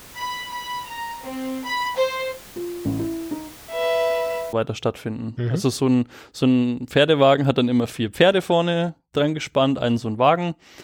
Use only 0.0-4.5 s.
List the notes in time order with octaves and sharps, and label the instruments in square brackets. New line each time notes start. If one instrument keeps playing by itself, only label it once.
[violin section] B5
B5
A#5
C4
B5
C5
[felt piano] F4
A1
E4
D#4
[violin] B4 E5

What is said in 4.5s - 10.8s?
weiter stattfinden. Mhm. Also so ein, so ein Pferdewagen hat dann immer vier Pferde vorne dran gespannt, einen so einen Wagen